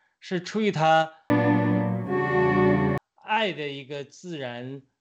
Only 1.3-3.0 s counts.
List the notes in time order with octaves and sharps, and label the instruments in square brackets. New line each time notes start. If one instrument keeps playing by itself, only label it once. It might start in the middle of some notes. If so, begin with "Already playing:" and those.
Already playing: [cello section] A#2 F#3 B3 D4
E2 C#3 G3 D4 F#4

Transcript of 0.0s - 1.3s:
是出于他